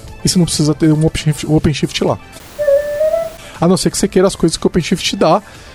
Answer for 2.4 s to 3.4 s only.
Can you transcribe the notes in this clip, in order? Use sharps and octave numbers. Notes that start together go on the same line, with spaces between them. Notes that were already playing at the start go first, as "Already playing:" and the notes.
D5
C#5
D5
D#5
E5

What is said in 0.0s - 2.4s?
E você não precisa ter um OpenShift, um OpenShift lá.